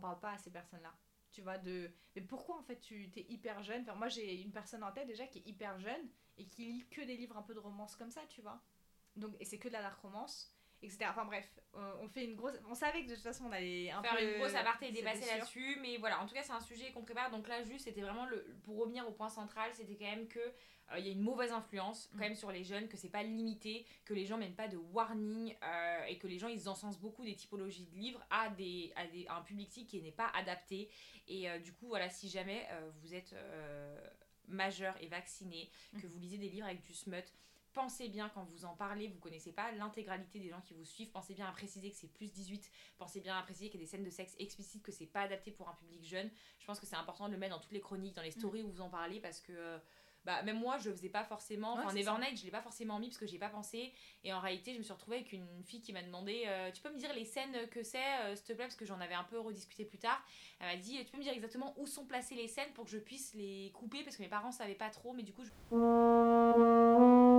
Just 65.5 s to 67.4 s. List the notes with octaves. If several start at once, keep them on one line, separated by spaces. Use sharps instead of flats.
A#3
A#3
B3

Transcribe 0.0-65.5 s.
parle pas à ces personnes-là. Tu vois, de. Mais pourquoi en fait tu t'es hyper jeune? Enfin, Moi j'ai une personne en tête déjà qui est hyper jeune et qui lit que des livres un peu de romance comme ça, tu vois. Donc, et c'est que de la dark romance, etc. Enfin bref, on fait une grosse. On savait que de toute façon on allait un faire peu. une grosse aparté et dépasser là-dessus mais voilà en tout cas c'est un sujet qu'on prépare donc là juste c'était vraiment le pour revenir au point central c'était quand même que euh, il y a une mauvaise influence quand Mm. même sur les jeunes que c'est pas limité que les gens mènent pas de warning euh, et que les gens ils encensent beaucoup des typologies de livres à des à, des, à un public qui n'est pas adapté et euh, du coup voilà si jamais vous êtes majeur et vacciné que Mm. vous lisez des livres avec du smut Pensez bien quand vous en parlez, vous connaissez pas l'intégralité des gens qui vous suivent, pensez bien à préciser que c'est plus 18 Pensez bien à préciser qu'il y a des scènes de sexe explicites, que c'est pas adapté pour un public jeune. Je pense que c'est important de le mettre dans toutes les chroniques, dans les stories où vous en parlez, parce que euh, bah, même moi, je le faisais pas forcément. Ouais, Enfin, ça. Nevernight, je l'ai pas forcément mis parce que j'ai pas pensé. Et en réalité, je me suis retrouvée avec une fille qui m'a demandé euh, Tu peux me dire les scènes que c'est, euh, s'il te plaît Parce que j'en avais un peu rediscuté plus tard. Elle m'a dit Tu peux me dire exactement où sont placées les scènes pour que je puisse les couper Parce que mes parents savaient pas trop, mais du coup, je